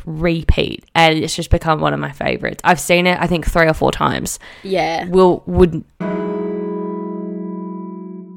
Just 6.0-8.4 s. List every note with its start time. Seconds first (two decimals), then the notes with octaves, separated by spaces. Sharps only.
6.01 F#3 G#3 D#4 E4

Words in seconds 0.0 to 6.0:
repeat, and it's just become one of my favorites. I've seen it, I think, three or four times. Yeah. we'll would